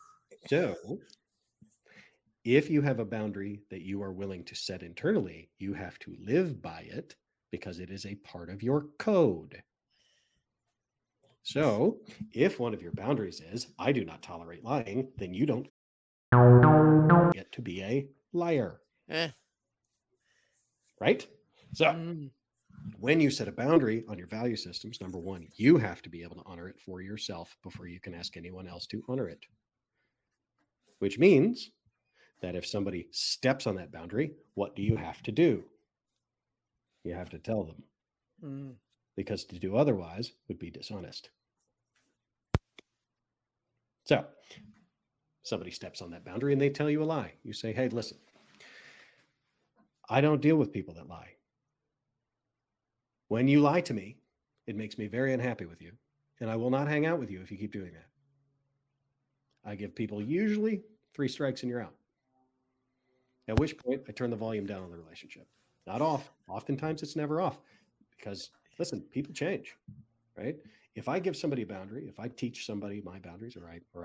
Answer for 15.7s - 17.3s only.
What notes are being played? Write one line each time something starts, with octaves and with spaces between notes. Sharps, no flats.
B2
D#3
F3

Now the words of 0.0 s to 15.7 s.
So if you have a boundary that you are willing to set internally, you have to live by it because it is a part of your code. So if one of your boundaries is, I do not tolerate lying, then you don't